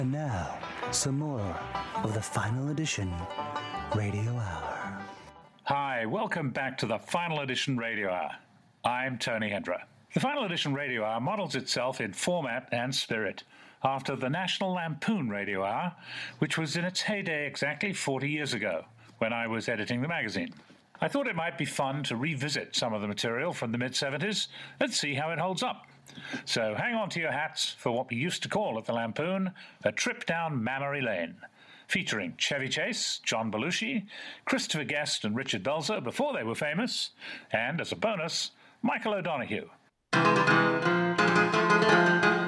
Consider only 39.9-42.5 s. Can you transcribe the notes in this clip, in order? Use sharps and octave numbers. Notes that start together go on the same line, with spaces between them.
C3 E3 G3
G#3
G3
C3 E3 G#3
A#2 F3
A#2 F3 G#3
G3
G#3
A2 F3 A3
G#3
A3
A2 F3 G#3
G3
A2 F3 G#3